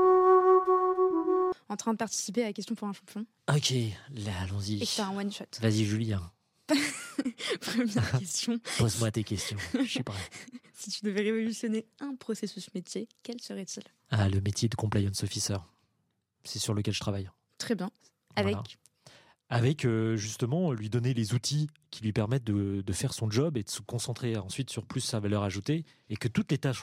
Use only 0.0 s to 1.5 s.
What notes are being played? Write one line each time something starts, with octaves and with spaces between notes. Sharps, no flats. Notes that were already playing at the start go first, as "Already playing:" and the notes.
Already playing: F#4
F#4
F#4
E4
F#4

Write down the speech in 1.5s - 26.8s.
en train de participer à la question pour un champion. Ok, là, allons-y. Et tu as un one shot. Vas-y, Julien. Première question. Pose-moi tes questions. Je suis prêt. si tu devais révolutionner un processus métier, quel serait-il? Ah, le métier de compliance officer. C'est sur lequel je travaille. Très bien. Avec? Avec euh, justement lui donner les outils qui lui permettent de, de, faire son job et de se concentrer ensuite sur plus sa valeur ajoutée et que toutes les tâches